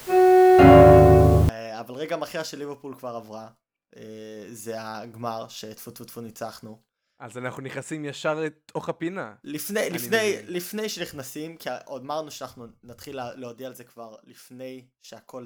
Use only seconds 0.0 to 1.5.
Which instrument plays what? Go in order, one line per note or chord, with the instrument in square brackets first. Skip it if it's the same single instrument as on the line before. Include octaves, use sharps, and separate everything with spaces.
[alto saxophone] F#4
[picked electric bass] D#1 G#1 D#2 [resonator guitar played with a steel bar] D3 C#4 F5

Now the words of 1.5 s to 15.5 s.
אבל רגע מכריע של ליברפול כבר עברה, זה הגמר שטפו טפו טפו ניצחנו. אז אנחנו נכנסים ישר לתוך הפינה. לפני, לפני, לפני שנכנסים, כי עוד אמרנו שאנחנו נתחיל להודיע על זה כבר לפני שהכל